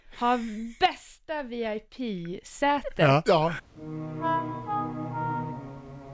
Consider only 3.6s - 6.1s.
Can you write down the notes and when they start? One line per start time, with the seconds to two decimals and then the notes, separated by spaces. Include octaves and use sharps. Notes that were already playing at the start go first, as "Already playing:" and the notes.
3.76 B2 D#3
4.22 E4
4.68 B2 D#3 G#4
5.14 A#4
5.59 C#3